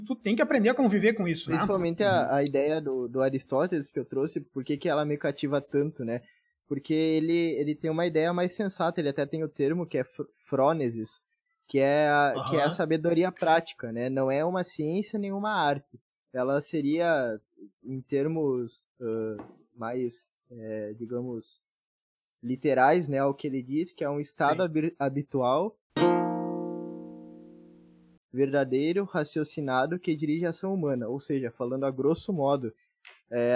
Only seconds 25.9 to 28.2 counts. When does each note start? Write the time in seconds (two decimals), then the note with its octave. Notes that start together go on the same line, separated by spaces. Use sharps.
25.97 F3 A#3 D#4